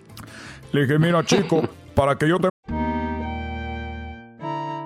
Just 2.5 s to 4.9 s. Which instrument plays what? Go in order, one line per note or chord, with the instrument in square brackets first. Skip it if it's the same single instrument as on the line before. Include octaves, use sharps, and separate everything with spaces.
[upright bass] D#2 G#3 [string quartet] B3 D#4 G4
[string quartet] A#2 G5
D3 E4 A#5